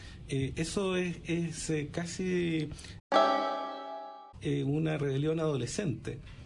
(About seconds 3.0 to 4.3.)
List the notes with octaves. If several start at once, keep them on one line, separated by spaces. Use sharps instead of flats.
C#4 G4 E5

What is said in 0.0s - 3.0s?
Eh, eso es, es eh, casi